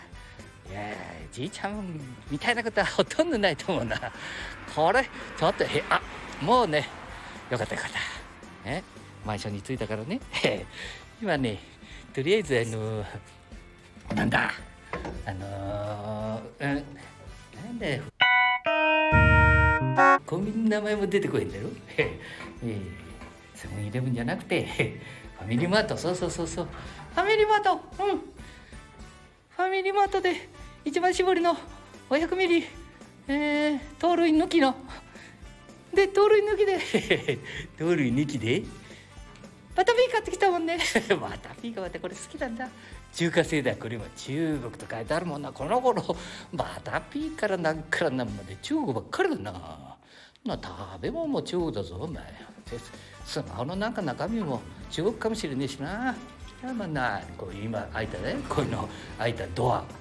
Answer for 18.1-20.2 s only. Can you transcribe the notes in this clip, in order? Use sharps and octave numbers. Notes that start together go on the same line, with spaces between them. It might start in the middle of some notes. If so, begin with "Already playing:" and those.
F#5 B5
D#4 E5
D2 G2 A#2 A#4
C3
C#4 F#4 F#5 G5 A#5